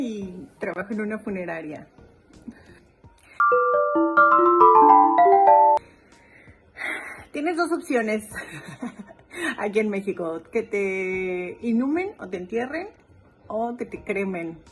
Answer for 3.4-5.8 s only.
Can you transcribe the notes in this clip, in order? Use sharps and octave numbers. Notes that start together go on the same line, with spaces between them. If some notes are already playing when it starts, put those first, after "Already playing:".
Already playing: D6 F6
B4
D5
E4
D5 D6 F6
C6 E6
F4
C6 E6
A4 B5 D6
A5 C6
D4
G5 B5
E4
F5
G4
G5
D5 F5 A5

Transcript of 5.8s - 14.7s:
Tienes dos opciones aquí en México, que te inhumen o te entierren o que te cremen